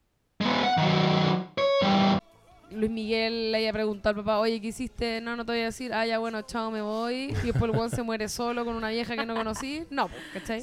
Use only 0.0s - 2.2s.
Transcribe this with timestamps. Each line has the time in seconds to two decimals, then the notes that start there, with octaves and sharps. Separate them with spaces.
0.41 G#3 B3
0.63 F#5
0.77 D#3 F#3
1.58 C#5
1.82 E2 G3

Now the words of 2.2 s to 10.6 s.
Luis Miguel le haya preguntado al papá, oye, ¿qué hiciste? No, no te voy a decir. Ah, ya, bueno, chao, me voy. Y después el Juan se muere solo con una vieja que no conocí. No, ¿cachai?